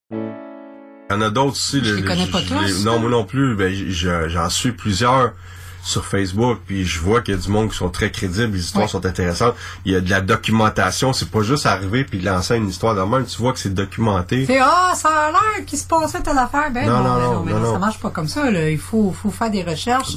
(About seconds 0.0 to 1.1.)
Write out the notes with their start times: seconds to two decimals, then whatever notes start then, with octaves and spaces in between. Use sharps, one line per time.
0.11 A2 A3 C#4 E4 A4 D5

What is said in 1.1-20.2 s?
en a d'autres aussi. Je le- les connais pas tous, les- non, moi non plus. Ben, j'en suis plusieurs sur Facebook, puis je vois qu'il y a du monde qui sont très crédibles, les histoires Ouais. sont intéressantes. Il y a de la documentation, c'est pas juste arriver puis lancer une histoire de même, tu vois que c'est documenté. Fait, ah, ça a l'air qu'il se passait telle affaire. Ben Non, non, non, ben non, mais non, non. ça marche pas comme ça. Là. Il faut, faut faire des recherches.